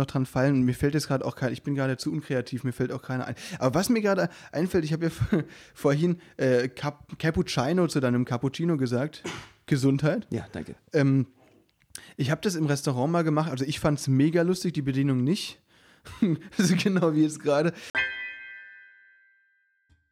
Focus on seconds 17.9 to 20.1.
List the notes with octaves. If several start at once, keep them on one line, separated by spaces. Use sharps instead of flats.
G6 A6 B6 C7 D#7 G7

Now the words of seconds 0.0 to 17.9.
noch dran fallen. Mir fällt jetzt gerade auch kein, ich bin gerade zu unkreativ, mir fällt auch keiner ein. Aber was mir gerade einfällt, ich habe ja vorhin äh, Cap, Cappuccino zu deinem Cappuccino gesagt. Gesundheit. Ja, danke. Ähm, ich habe das im Restaurant mal gemacht, also ich fand es mega lustig, die Bedienung nicht. also genau wie jetzt gerade.